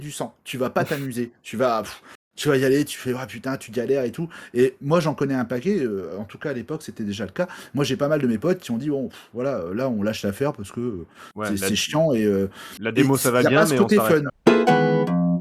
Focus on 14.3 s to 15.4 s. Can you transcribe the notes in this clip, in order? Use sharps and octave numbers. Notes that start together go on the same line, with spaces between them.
A#3 E4 F4 G#4 A4 B4
D#3 E3 G#3 B3 B4 F#5
F2